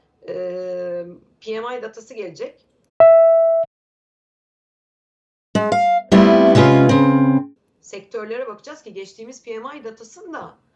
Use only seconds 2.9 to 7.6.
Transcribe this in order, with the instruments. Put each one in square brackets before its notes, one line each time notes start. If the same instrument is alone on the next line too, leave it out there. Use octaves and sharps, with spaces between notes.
[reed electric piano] E5
[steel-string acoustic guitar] G#3
F5
G3 A3 B3 C4 E4 F4
C3 G#3 C#4 F4 B4
C#3 C4